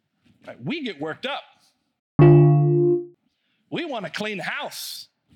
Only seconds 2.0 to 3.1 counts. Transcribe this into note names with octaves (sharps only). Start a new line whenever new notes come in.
D3 F4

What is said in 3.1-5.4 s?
We want a clean house.